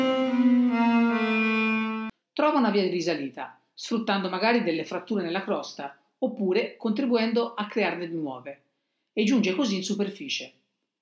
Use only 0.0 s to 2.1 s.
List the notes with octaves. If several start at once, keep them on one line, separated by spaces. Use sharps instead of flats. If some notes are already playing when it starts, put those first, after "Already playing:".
Already playing: C4
B3
A#3
A3